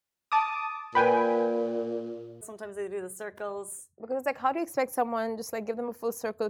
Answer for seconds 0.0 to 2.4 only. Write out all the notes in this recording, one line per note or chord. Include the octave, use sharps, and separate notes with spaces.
A5 D6 D#6
A#2 B4 G5 G#5